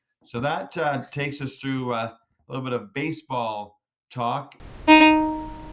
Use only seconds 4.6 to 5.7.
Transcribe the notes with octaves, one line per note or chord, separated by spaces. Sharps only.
D#4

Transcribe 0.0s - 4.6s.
So that uh, takes us through uh, a little bit of baseball talk.